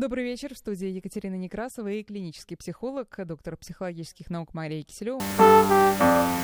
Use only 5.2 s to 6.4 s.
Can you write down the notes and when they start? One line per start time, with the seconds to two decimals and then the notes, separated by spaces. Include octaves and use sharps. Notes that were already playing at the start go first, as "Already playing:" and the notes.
Already playing: G2
5.39 G2 A4
5.70 G4
6.00 F2 D5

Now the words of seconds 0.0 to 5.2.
Добрый вечер. В студии Екатерина Некрасова и клинический психолог, доктор психологических наук Мария Киселева.